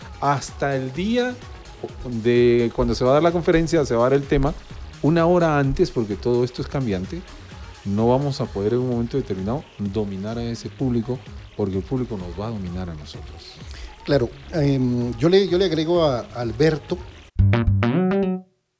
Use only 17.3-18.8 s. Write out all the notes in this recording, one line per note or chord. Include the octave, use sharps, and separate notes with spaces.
G2
A#2
G2
A#2
F#3
G3
F#3